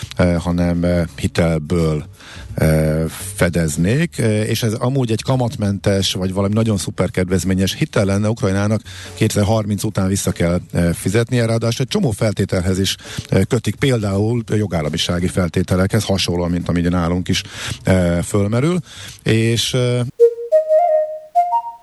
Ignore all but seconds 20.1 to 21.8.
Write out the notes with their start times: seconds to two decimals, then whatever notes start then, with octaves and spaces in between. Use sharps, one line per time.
20.20 A#4
20.52 D#5
20.70 D#5
20.79 F5
20.88 D#5
21.35 F5
21.52 A#5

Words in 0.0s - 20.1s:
eh, hanem eh, hitelből fedeznék, és ez amúgy egy kamatmentes, vagy valami nagyon szuper kedvezményes hitel lenne Ukrajnának. 2030 után vissza kell fizetnie, ráadásul egy csomó feltételhez is kötik, például jogállamisági feltételekhez, hasonlóan, mint ami nálunk is fölmerül, és